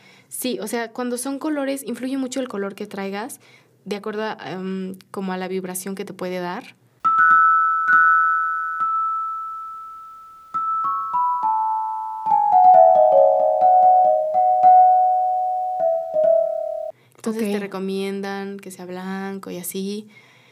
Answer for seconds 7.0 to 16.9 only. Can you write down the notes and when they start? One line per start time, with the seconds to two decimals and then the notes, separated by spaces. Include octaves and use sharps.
7.05 E6
7.18 F#6
7.31 E6
7.88 F#6
7.93 E6
8.80 E6
10.54 E6
10.84 C#6
11.13 B5
11.43 A5
12.26 A5
12.31 G#5
12.52 F#5
12.64 F#5
12.74 E5
12.95 D#5
13.12 C#5
13.17 D#5
13.40 D#5
13.61 F#5
13.83 F#5
14.05 D#5
14.34 F#5
14.63 F#5
15.80 E5
16.14 D#5
16.24 E5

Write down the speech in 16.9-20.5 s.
Entonces te recomiendan que sea blanco y así,